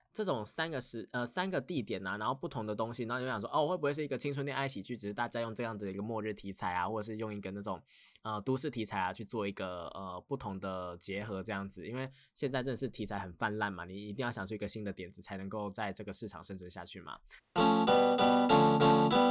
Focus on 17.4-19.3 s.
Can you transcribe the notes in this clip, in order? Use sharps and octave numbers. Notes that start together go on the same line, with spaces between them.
F3 A3 C#4
B2 G3 B3
B2 G3 B3
D3 F3 A3 C#4
D3 F3 A3 C#4
G3 B3 E4